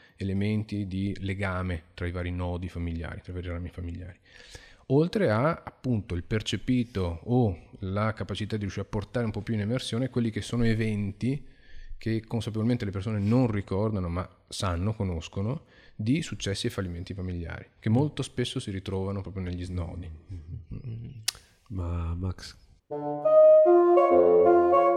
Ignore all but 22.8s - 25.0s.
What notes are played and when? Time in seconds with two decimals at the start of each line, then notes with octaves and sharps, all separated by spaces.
22.91 D3
23.23 D#5
23.65 F4
23.97 C#5
24.10 F2
24.45 F4
24.72 C#5